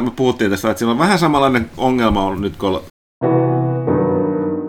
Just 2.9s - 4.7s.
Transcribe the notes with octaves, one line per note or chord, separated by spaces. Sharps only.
C3 E3 B3 F#4 B4
G2 D#3 F#3 B3 D#4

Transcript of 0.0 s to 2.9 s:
me puhuttiin tästä, että sillä on vähän samanlainen ongelma ollut nyt kun